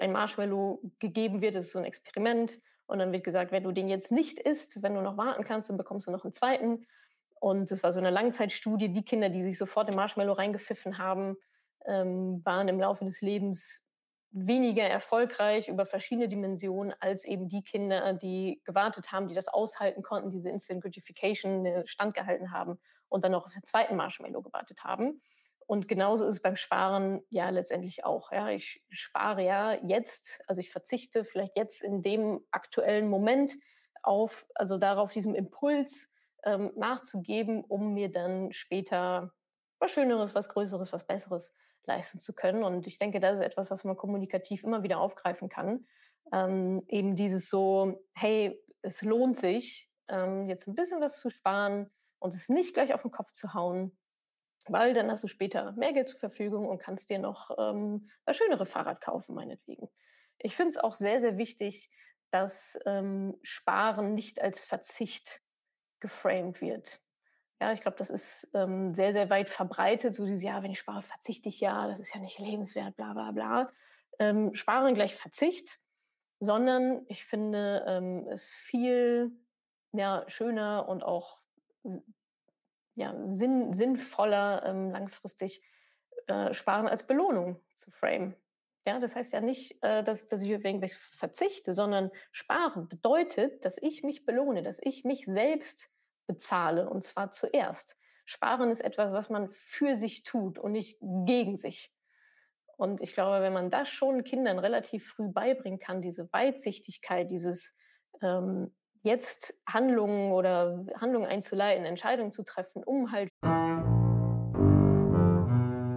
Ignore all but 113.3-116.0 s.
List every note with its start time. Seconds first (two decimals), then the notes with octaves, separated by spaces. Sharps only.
113.43 E3
113.82 A#1
114.53 G1 G2
115.11 F2
115.47 B2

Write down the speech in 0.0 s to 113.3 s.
ein Marshmallow gegeben wird. Das ist so ein Experiment und dann wird gesagt, wenn du den jetzt nicht isst, wenn du noch warten kannst, dann bekommst du noch einen zweiten. Und es war so eine Langzeitstudie. Die Kinder, die sich sofort im Marshmallow reingepfiffen haben, ähm, waren im Laufe des Lebens weniger erfolgreich über verschiedene Dimensionen als eben die Kinder, die gewartet haben, die das aushalten konnten, diese Instant Gratification äh, standgehalten haben und dann noch auf den zweiten Marshmallow gewartet haben. Und genauso ist es beim Sparen ja letztendlich auch. Ja, ich spare ja jetzt, also ich verzichte vielleicht jetzt in dem aktuellen Moment auf, also darauf, diesem Impuls ähm, nachzugeben, um mir dann später was Schöneres, was Größeres, was Besseres leisten zu können. Und ich denke, das ist etwas, was man kommunikativ immer wieder aufgreifen kann. Ähm, eben dieses so, hey, es lohnt sich, ähm, jetzt ein bisschen was zu sparen und es nicht gleich auf den Kopf zu hauen, weil dann hast du später mehr Geld zur Verfügung und kannst dir noch ähm, das schönere Fahrrad kaufen, meinetwegen. Ich finde es auch sehr, sehr wichtig, dass ähm, Sparen nicht als Verzicht geframed wird. Ja, ich glaube, das ist ähm, sehr, sehr weit verbreitet. So dieses, ja, wenn ich spare, verzichte ich ja, das ist ja nicht lebenswert, bla bla bla. Ähm, sparen gleich Verzicht, sondern ich finde ähm, es viel ja, schöner und auch ja, sinn, sinnvoller ähm, langfristig äh, Sparen als Belohnung zu frame. Ja, das heißt ja nicht, äh, dass, dass ich irgendwelche verzichte, sondern Sparen bedeutet, dass ich mich belohne, dass ich mich selbst bezahle und zwar zuerst. Sparen ist etwas, was man für sich tut und nicht gegen sich. Und ich glaube, wenn man das schon Kindern relativ früh beibringen kann, diese Weitsichtigkeit, dieses ähm, jetzt Handlungen oder Handlungen einzuleiten, Entscheidungen zu treffen, um halt